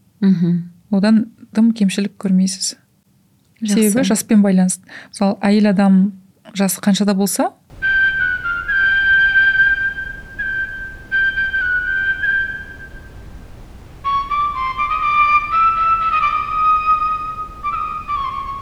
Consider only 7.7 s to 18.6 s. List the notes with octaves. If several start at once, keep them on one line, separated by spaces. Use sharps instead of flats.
G6
F#6
F6
G#6
G6
G#6
G6
G6
G6
G6
F#6
G6
G#6
G6
C#6
D6
C6
D6
D#6
D#6
D6
E6
E6
E6
D#6
D6
D#6
D6
E6
D#6
D6
C#6
C6
C#6
C#6